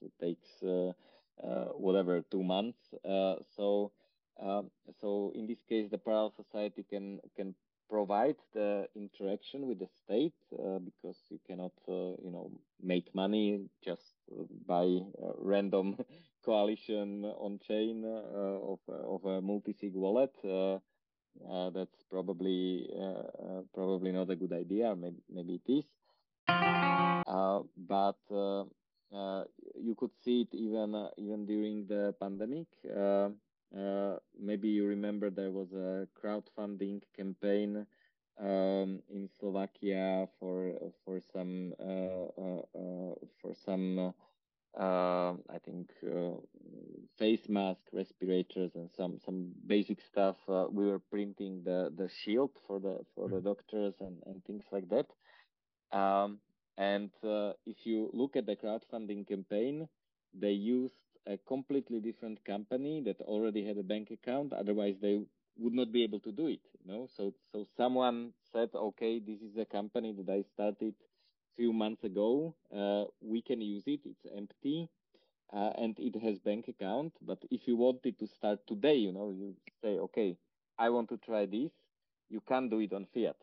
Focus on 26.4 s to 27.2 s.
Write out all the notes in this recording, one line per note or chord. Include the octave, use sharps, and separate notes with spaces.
F3 F4
F3 G4
F4
C#4
F3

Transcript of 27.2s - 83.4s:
but. you could see it even even during the pandemic. Uh, maybe you remember there was a crowdfunding campaign um, in Slovakia for for some uh, uh, uh for some uh, I think face mask, respirators, and some some basic stuff. we were printing the the shield for the for the mm-hmm. doctors and and things like that. Um, and if you look at the crowdfunding campaign, they used a completely different company that already had a bank account. Otherwise, they would not be able to do it. You know, so so someone said, okay, this is a company that I started few months ago. Uh, we can use it. It's empty. Uh, and it has bank account. But if you wanted to start today, you know, you say, okay, I want to try this you can't do it on fiat.